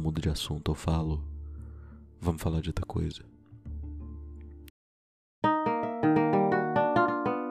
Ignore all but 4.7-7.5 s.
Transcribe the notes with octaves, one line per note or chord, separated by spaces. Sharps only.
D#4
A#3
E5
D#3
A#3
G3
F#4
D4
F4
F4
B3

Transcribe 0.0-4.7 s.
mudo de assunto, eu falo Vamos falar de outra coisa.